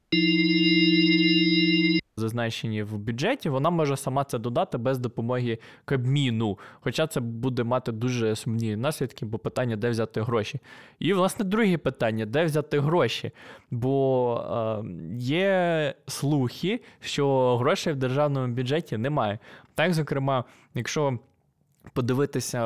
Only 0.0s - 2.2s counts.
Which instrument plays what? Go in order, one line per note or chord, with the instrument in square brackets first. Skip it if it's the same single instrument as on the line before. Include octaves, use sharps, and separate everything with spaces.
[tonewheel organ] F3 D#4 E4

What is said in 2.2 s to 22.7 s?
зазначені в бюджеті, вона може сама це додати без допомоги Кабміну. Хоча це буде мати дуже сумні наслідки, бо питання, де взяти гроші. І, власне, друге питання: де взяти гроші? Бо е, є слухи, що грошей в державному бюджеті немає. Так, зокрема, якщо подивитися